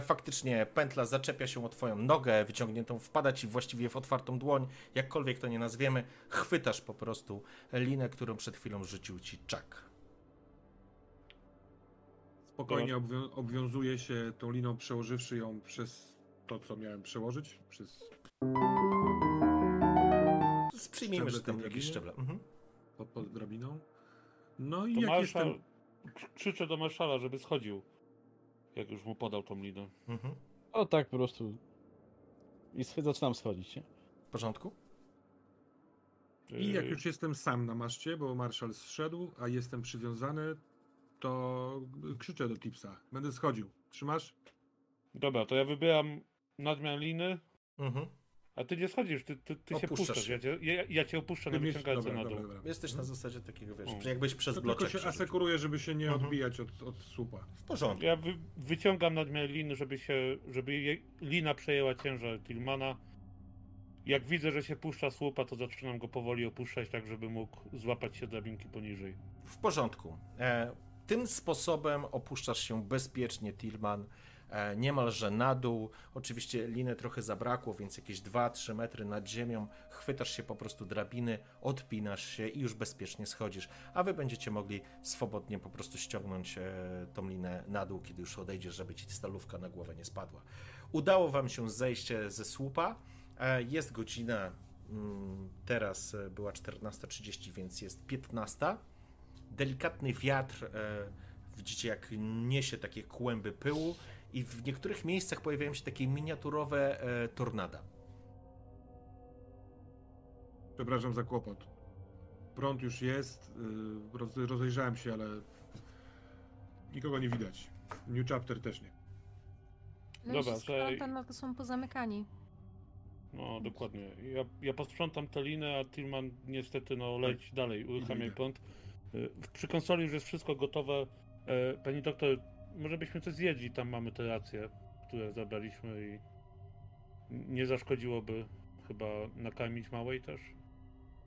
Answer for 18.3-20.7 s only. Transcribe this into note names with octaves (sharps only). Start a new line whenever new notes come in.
C3
B5
G3 A5
B5
G3
C6
E2 B5
D#3 B5
D#2
F#3
D#2 A5
F#3 F#5
D#5
D#3
G5
D#3 A5